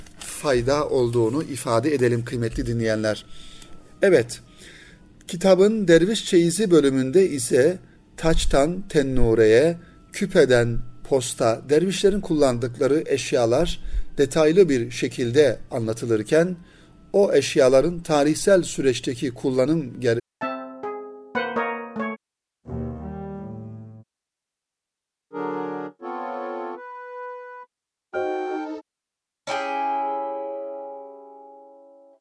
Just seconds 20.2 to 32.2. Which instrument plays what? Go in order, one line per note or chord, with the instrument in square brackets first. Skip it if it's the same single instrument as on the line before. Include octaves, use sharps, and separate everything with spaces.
[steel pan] C4 E5 A5
G#4
A#3 B4 C5 F#5
A#3 A#4 C#5 D#5
A3 C#5
[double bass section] D#2 B2
G3
A2
[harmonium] D3 F#3 D4 G#4 A#4
B3 C4 F4 A4 C#5
B4
[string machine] D#4 A4 [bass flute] F#4 [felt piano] C5 D#5 F6 [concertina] G5
[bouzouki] C#4 E4 G4 G#4